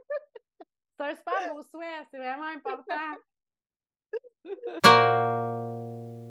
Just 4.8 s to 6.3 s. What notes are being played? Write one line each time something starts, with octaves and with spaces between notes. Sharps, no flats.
A#2 A#3 F#4 A#4 C5